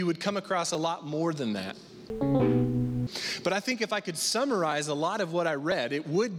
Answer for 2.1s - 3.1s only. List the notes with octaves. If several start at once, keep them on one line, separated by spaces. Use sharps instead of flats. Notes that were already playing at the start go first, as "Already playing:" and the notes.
Already playing: A3 A4
C#3 C#4
C4
B2 A#3 B3 D#4 G4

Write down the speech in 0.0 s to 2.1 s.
You would come across a lot more than that.